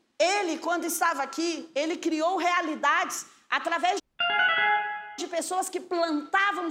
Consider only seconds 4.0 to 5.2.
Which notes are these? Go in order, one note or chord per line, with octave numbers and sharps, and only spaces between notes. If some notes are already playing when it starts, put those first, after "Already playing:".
F5
G#4
F#5
E5
G#4